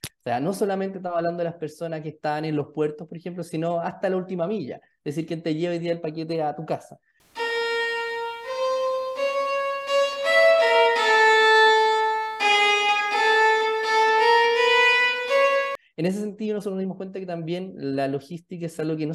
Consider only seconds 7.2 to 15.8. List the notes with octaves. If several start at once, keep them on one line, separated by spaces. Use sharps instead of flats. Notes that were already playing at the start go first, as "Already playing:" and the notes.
A#4
C5
C#5
C#5
E5
A#4
A4
G#4
A4
A4
A#4
B4
C#5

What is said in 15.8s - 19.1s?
En ese sentido, nosotros nos dimos cuenta que también la logística es algo que no